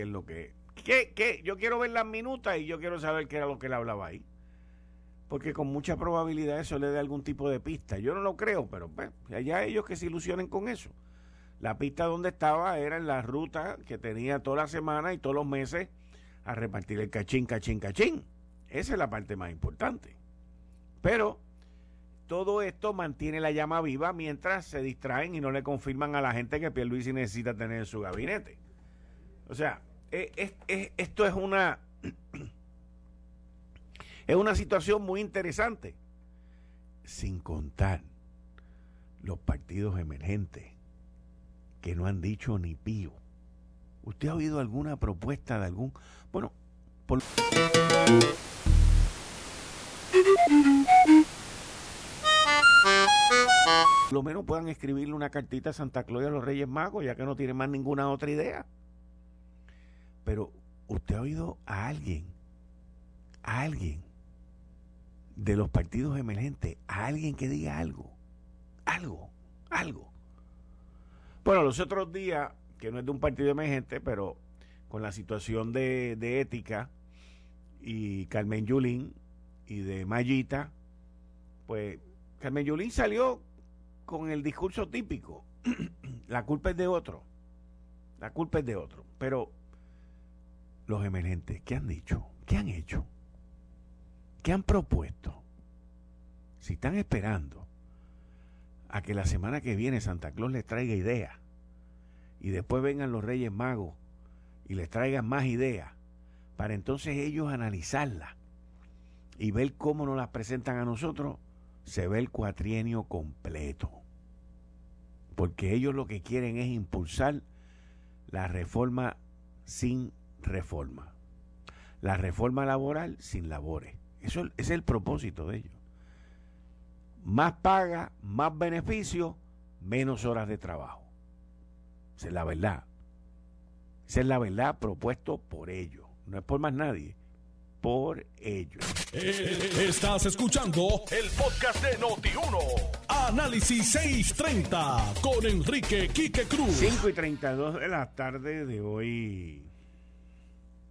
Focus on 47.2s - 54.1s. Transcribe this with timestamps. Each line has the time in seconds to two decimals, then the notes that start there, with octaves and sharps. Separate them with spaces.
47.38 A#4
47.52 E3 E4
47.74 E3
47.90 E3 C#4
48.07 A#2
48.21 D3
48.66 D#1
50.13 F#4
50.25 G4
50.37 F5
50.49 D4
50.64 C#4
50.87 F#5
51.07 D#4
52.24 D#5
52.46 D4
52.62 F6
52.85 G3
53.07 G#5
53.30 B3
53.47 F#5
53.66 E3
53.84 C#6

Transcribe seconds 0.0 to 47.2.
es lo que ¿Qué, qué? Yo quiero ver las minutas y yo quiero saber qué era lo que él hablaba ahí. Porque con mucha probabilidad eso le dé algún tipo de pista. Yo no lo creo, pero bueno, allá ellos que se ilusionen con eso. La pista donde estaba era en la ruta que tenía toda la semana y todos los meses a repartir el cachín, cachín, cachín. Esa es la parte más importante. Pero todo esto mantiene la llama viva mientras se distraen y no le confirman a la gente que Pierluisi necesita tener en su gabinete. O sea, esto es una es una situación muy interesante. Sin contar los partidos emergentes que no han dicho ni pío. ¿Usted ha oído alguna propuesta de algún... Bueno, por